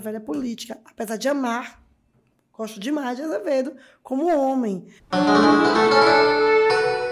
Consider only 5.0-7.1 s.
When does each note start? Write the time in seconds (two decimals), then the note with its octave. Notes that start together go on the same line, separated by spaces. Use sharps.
5.12 F#3 D4
5.27 G#3
5.35 A3
5.43 G#3 E4
5.65 B3
5.75 A3 A4
5.91 C#4
6.02 E4
6.07 D4 A4
6.38 A4
6.70 F#4 B4